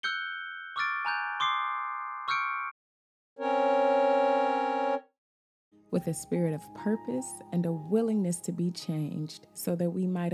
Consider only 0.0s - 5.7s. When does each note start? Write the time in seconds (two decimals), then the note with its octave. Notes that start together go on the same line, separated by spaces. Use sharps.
0.03 E6 F#6 G6 C#7 G7
0.76 C#6 D6 E6 F6 A6 D7
1.05 G#5 A#5 F#6 G6
1.40 C6 D6 D#6 C7
2.28 C#6 E6 F6 G6 C#7 D7
3.39 C4 C#4 A#4 C#5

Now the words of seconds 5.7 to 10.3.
with a spirit of purpose and a willingness to be changed so that we might